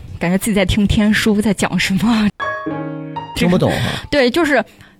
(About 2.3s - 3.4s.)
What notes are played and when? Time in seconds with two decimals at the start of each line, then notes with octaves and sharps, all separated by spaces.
2.40 D#5 C#6 G#6
2.66 D#3 C#4
3.16 A#5